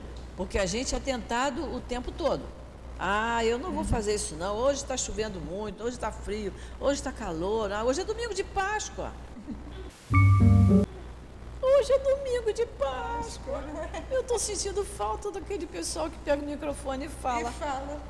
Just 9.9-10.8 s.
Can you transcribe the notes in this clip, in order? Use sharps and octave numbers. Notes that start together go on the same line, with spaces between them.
A#1 E2 G2 C#4 D6 C#7
D2 G2 G3 A#3
F#3 G3 G#4